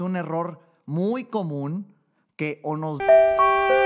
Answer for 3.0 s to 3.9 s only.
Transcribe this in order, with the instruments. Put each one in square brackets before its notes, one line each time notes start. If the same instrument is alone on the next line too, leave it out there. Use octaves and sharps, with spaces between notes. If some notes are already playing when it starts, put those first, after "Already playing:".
Already playing: [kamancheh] G4
[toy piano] E5
[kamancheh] G4 [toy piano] C#6
[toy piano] C5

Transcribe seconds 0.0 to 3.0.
un error muy común que o nos